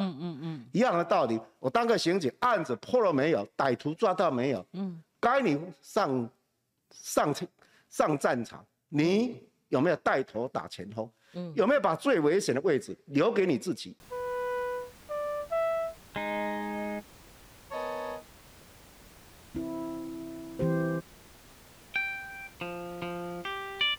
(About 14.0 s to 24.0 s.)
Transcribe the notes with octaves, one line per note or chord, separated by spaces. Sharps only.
B4
D5
E5
G#3 D#4
B3 A#4 C#5 D#5 G#5 A5
C4 E4
E3 C4 G4 C5
G5
F3
F3
G4
D5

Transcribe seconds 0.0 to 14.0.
嗯嗯嗯，一样的道理，我当个刑警，案子破了没有？歹徒抓到没有？嗯，该你上上上战场，你有没有带头打前锋？嗯，有没有把最危险的位置留给你自己？